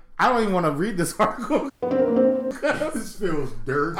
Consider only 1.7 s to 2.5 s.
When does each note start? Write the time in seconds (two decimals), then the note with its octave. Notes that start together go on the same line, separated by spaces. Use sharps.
1.82 B3
1.91 C4
1.99 A#4
2.08 A#3
2.16 C4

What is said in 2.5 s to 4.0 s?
This feels dirty.